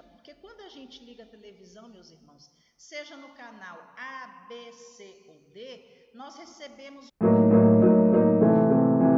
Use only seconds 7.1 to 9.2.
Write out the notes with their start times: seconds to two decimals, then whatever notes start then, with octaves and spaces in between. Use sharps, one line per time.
7.21 A2 F#3 A#3 D#4
7.51 A2 F#3 A#3 D#4
7.81 A2 F#3 A#3 D#4
8.11 A2 F#3 A#3 D#4
8.40 C3 E3 A3 C4
8.70 C3 E3 A3 C4
9.00 C3 E3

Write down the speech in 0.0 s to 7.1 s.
porque quando a gente liga a televisão, meus irmãos, seja no canal A, B, C ou D, nós recebemos